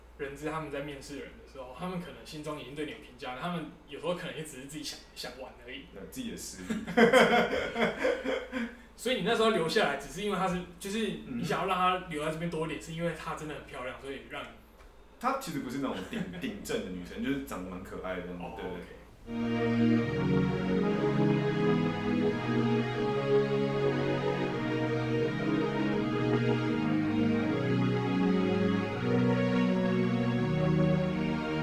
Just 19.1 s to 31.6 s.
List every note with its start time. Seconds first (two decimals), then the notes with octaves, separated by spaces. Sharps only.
19.24 A#2 A#3 D#4 A#4
19.98 D#2 C#3 F#3
20.72 C#3 E3 G#3 D#4 G#4
21.46 G#2 E3 B3
22.20 B2 A#3 D#4 G#4
22.93 C#3 G#3 C#4
23.67 F#2 C#3 F#3 B3 D#4
24.41 B2 A#3 D#4 A#4
25.15 C#3 E3 G#3 D#4
25.89 B2 A#3 D#4 G#4
26.25 A#4
26.63 G#2 D#3 A#3 D#4
26.99 A#4
27.36 B2 F#3 C#4 G#4
28.10 G#2 F#3 C#4
28.84 B2 F#3 B3 A#4
29.21 C#5
29.58 B2 F#3 A#3 C#5
30.31 D#2 D#3 F#3
31.06 D#2 D#3 A#3 D#4 A#4